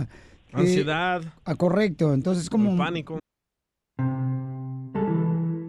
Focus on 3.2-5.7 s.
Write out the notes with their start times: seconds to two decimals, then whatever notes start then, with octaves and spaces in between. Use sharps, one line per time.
3.99 C3
4.94 C#2 G3 G#3 A4
5.07 E3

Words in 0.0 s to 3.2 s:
eh, Ansiedad. ah, correcto, entonces es como pánico.